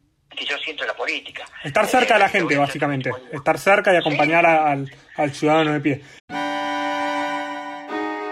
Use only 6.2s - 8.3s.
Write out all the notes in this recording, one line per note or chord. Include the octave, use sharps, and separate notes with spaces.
D4 F#5 G5 A#5 B5
D#4 F#4 G#4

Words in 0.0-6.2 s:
que yo siento en la política. Estar cerca de la eh, gente, básicamente. Estar cerca y acompañar al, al, ciudadano de pie.